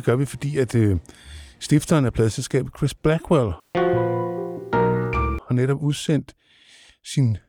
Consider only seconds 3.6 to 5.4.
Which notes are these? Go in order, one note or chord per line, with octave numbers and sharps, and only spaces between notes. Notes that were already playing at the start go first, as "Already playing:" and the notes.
F3 F#4
A#2 B4 B5
G4
B1 A#4 A#5
C#2 A2 D6 D7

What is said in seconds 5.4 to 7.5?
har netop udsendt sin,